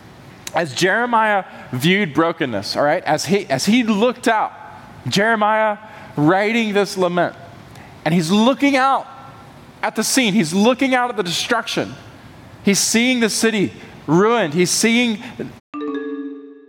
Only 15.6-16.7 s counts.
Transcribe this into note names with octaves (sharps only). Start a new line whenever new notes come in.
D4
A4
C#4
G#4